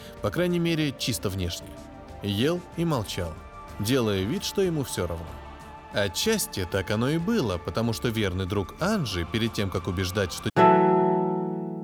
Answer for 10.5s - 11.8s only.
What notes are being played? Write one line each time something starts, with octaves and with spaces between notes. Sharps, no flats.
E3 F#3 A3 E5